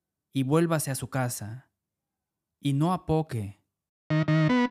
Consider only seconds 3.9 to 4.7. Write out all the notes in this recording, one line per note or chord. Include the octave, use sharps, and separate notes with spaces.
D#3
D#3
B3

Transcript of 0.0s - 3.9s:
y vuélvase a su casa, y no apoque